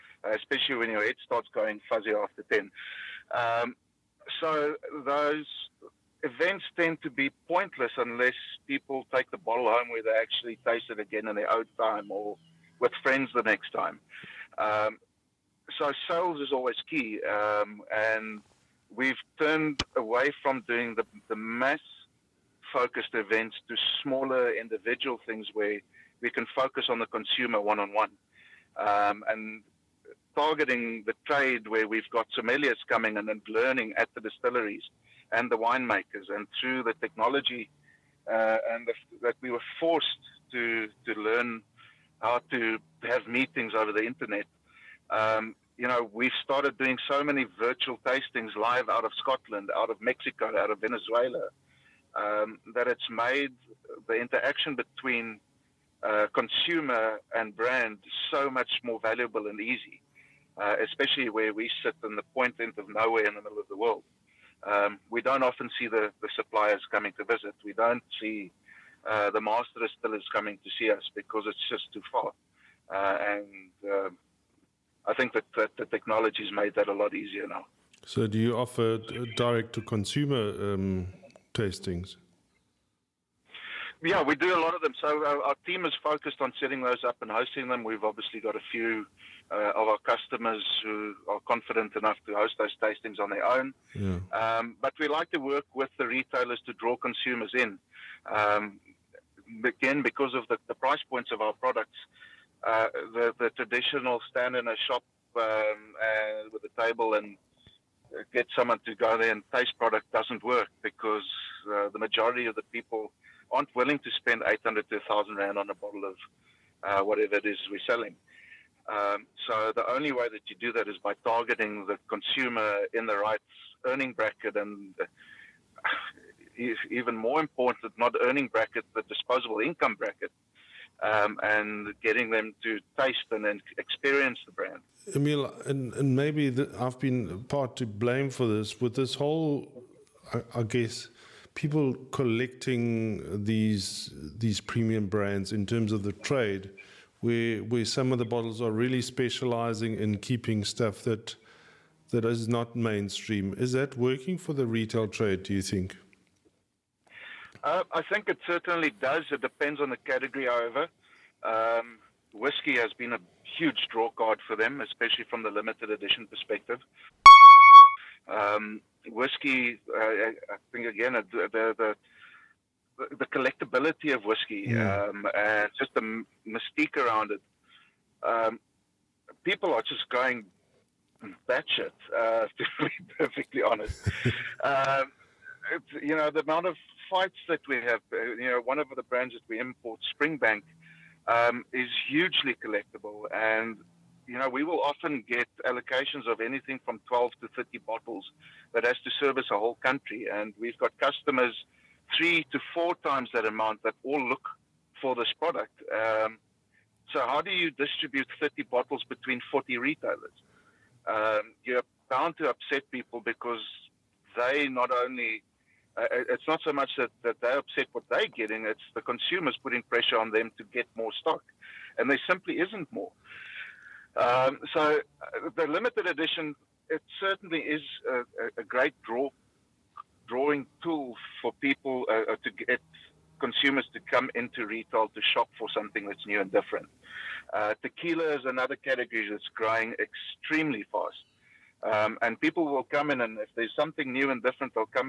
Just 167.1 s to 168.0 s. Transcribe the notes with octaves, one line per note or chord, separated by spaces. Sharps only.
C#6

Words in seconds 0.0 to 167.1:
uh, especially when your head starts going fuzzy after 10. Um, so those events tend to be pointless unless people take the bottle home where they actually taste it again in their own time or with friends the next time. Um, so sales is always key, um, and we've turned away from doing the, the mass focused events to smaller individual things where we can focus on the consumer one on one. And targeting the trade where we've got sommeliers coming in and learning at the distilleries and the winemakers and through the technology uh, and the, that we were forced to, to learn how to have meetings over the internet. Um, you know, we've started doing so many virtual tastings live out of Scotland, out of Mexico, out of Venezuela, um, that it's made the interaction between uh, consumer and brand so much more valuable and easy, uh, especially where we sit in the point end of nowhere in the middle of the world. Um, we don't often see the, the suppliers coming to visit. We don't see uh, the master distillers coming to see us because it's just too far. Uh, and um, I think that, that the technology has made that a lot easier now. So, do you offer direct to consumer um, tastings? Yeah, we do a lot of them. So our, our, team is focused on setting those up and hosting them. We've obviously got a few uh, of our customers who are confident enough to host those tastings on their own. Yeah. Um, but we like to work with the retailers to draw consumers in. Um, again, because of the, the, price points of our products, uh, the, the traditional stand in a shop um, uh, with a table and get someone to go there and taste product doesn't work because uh, the majority of the people aren't willing to spend 800 to 1,000 Rand on a bottle of uh, whatever it is we're selling. Um, so the only way that you do that is by targeting the consumer in the right earning bracket and uh, even more important, not earning bracket, the disposable income bracket. Um, and getting them to taste and then experience the brand. Emile, and, and maybe the, I've been part to blame for this with this whole, I, I guess, people collecting these these premium brands in terms of the trade, where where some of the bottles are really specializing in keeping stuff that that is not mainstream. Is that working for the retail trade? Do you think? Uh, I think it certainly does. It depends on the category, however. Um, whiskey has been a huge draw card for them, especially from the limited edition perspective.